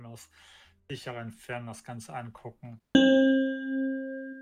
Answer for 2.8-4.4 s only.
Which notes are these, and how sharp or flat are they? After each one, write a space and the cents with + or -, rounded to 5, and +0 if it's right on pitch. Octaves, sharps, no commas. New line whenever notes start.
C4 +35